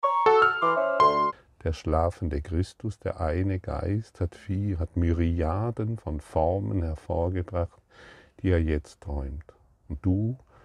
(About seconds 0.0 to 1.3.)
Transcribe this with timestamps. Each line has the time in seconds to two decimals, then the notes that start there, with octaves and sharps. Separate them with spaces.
0.03 A#5 C#6
0.26 F#4 A4 F#5 E6
0.42 F6
0.61 E3 C6 D6
0.75 C#4 C5 E5
1.00 D2 C6